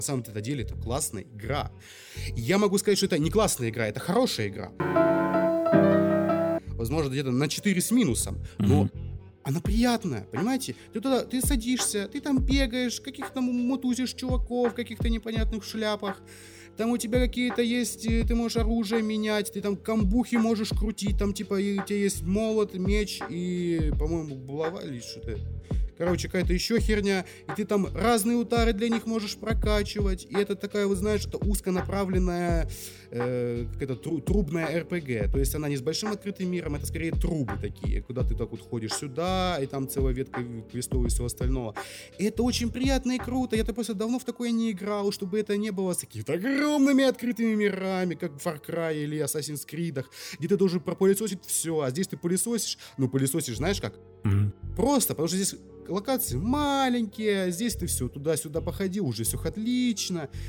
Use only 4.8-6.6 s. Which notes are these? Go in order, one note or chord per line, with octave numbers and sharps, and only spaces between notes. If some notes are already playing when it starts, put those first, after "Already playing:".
Already playing: F#2 D3 F3
E4 E5
E4 E5
E5
G2 E3 G3 D#5
D5
D#5
D#5
E4 E5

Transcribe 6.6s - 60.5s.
Возможно, где-то на 4 с минусом. Но mm-hmm она приятная, понимаете? Ты туда, ты садишься, ты там бегаешь, каких-то мотузишь чуваков, каких-то непонятных шляпах там у тебя какие-то есть, ты можешь оружие менять, ты там камбухи можешь крутить, там типа у тебя есть молот, меч и, по-моему, булава или что-то. Короче, какая-то еще херня, и ты там разные удары для них можешь прокачивать, и это такая, вот знаешь, это узконаправленная, э, какая-то тру- трубная РПГ, то есть она не с большим открытым миром, это скорее трубы такие, куда ты так вот ходишь сюда, и там целая ветка квестов и всего остального. И это очень приятно и круто, я-то просто давно в такое не играл, чтобы это не было с какими-то огромными открытыми мирами, как в Far Cry или Assassin's Creed, где ты должен пропылесосить все, а здесь ты пылесосишь, ну пылесосишь, знаешь как? Mm-hmm. Просто, потому что здесь локации маленькие, здесь ты все туда-сюда походил, уже все отлично.